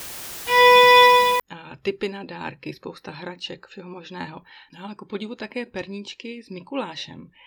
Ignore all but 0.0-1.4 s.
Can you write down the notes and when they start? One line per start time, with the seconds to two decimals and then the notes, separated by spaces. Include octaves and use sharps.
0.49 B4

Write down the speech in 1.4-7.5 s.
typy na dárky, spousta hraček, všeho možného. No ale jako podivu také perníčky s Mikulášem.